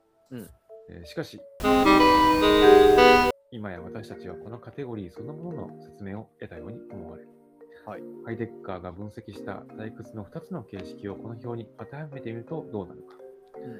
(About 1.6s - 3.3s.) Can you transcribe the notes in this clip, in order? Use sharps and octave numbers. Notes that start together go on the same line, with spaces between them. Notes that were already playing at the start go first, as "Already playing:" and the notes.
G#3 C4
G3 D#4
B4
G#3 A#4
G4 G#4 F#5
B3